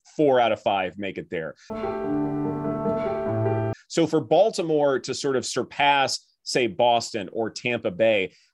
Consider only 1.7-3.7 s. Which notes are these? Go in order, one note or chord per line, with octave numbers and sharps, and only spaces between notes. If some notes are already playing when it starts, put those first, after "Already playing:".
Already playing: A3
G4
D3
D3
A3
A3
A3
G4
A2
G4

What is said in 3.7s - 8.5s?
So for Baltimore to sort of surpass, say, Boston or Tampa Bay,